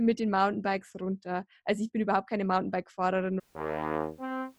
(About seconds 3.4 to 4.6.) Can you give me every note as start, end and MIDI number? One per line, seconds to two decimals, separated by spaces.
3.55 4.09 39
4.19 4.43 60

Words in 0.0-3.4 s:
mit den Mountainbikes runter. Also ich bin überhaupt keine Mountainbike-Fahrerin